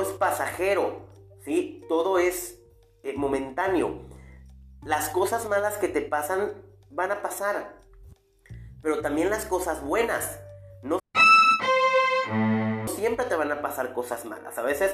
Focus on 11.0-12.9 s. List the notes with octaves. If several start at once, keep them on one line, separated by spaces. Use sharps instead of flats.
E6
C5
A2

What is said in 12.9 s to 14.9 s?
siempre te van a pasar cosas malas, a veces